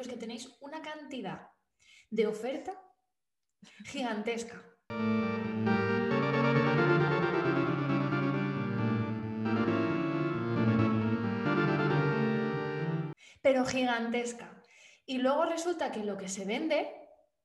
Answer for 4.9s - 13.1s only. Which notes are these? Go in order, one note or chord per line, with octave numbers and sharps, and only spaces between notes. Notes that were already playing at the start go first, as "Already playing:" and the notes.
Already playing: A2 A#4 D5
A3
G3
A2
G3 G4 A#4
A#3
C#3 A4 C#5
A#4 D5
A#3 A4 C#5
A#4 D5
D3 A4 C#5
G4 A#4
F3 F4 A4
F4 A4
F3 G4 A#4
A4 C#5
F3 G4 A#4
E4 G4
C#3 E4 G4
C#4 E4
C#3 D4
D4
G3 C#4 E4
D4
C#3 D4 F4
C#4
G3 D4
A#2
A2 D4
A2
A2
A#3 E4 G4
D4 F4
F3 C#4 E4
D3
F3
A#2
A2 D4
C#4
A2 C#4 E4
A#3
G3
D3 D4 F4
F4 A4
D3 E4 G4
F4 A4
C#3 G4 A#4
A3
D3
D3
E3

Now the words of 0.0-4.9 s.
es que tenéis una cantidad de oferta gigantesca,